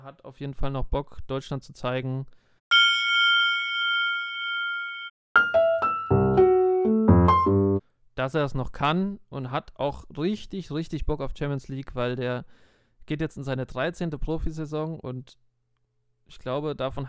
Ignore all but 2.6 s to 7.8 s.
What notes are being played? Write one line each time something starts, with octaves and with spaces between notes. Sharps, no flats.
F6 C#7 G7
F6
E5
E6
C2
F#4
A3
F2
C6
G2